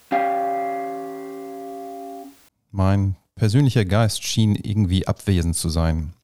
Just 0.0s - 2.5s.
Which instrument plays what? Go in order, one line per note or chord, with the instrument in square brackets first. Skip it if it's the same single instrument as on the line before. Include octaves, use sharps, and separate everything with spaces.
[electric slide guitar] C#4 G4 F5